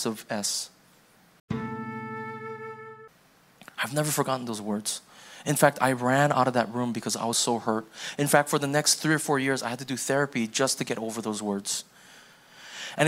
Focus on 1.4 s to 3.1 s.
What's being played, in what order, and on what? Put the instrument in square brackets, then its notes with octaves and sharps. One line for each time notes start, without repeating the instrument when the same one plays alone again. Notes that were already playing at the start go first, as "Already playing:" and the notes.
[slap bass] A2 C3 A#3 [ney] A4